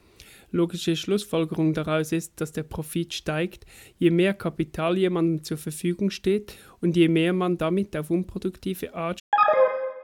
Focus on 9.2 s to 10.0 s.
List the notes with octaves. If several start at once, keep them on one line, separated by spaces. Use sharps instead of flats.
G#5
D#6
G#5
D#5
C5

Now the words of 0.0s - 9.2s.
Logische Schlussfolgerung daraus ist, dass der Profit steigt, je mehr Kapital jemandem zur Verfügung steht und je mehr man damit auf unproduktive Art